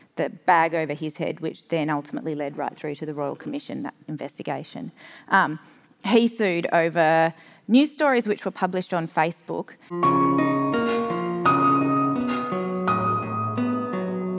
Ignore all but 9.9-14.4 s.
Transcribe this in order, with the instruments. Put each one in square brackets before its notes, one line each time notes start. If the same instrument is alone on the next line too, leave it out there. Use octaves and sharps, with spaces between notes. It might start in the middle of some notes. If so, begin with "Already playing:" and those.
Already playing: [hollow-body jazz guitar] F3
[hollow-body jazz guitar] C#3 [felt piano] C#6
[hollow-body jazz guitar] D#4
A#3
F3
[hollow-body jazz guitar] C#3 [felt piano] D#6
[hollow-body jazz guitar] D#4
B3
F#3
[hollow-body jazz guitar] A2 [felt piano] D#6
[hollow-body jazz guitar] A2
B3
F#3